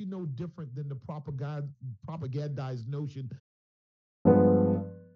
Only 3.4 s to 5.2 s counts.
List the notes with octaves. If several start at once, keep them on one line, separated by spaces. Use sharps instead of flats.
G2 F3 G#3 B3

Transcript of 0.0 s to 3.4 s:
no different than the propagandized notion